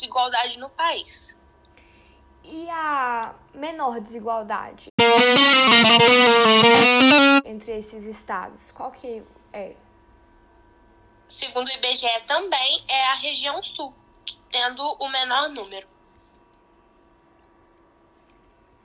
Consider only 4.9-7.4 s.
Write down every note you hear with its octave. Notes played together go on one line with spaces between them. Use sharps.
A#3
B3
C#4
C4
A3
A#3
A3
A#3
A#3
B3
A#3
A3
A#3
C4
B3
C4
D4
C#4